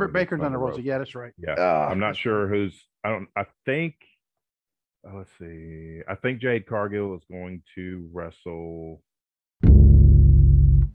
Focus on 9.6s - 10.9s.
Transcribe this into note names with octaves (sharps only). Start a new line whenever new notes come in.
G1 C#2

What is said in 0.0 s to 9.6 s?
Britt against Baker, Thunder Thunder Rosa. Yeah, that's right. Yeah, Ah, I'm not sure who's. I don't. I think. Oh, let's see. I think Jade Cargill is going to wrestle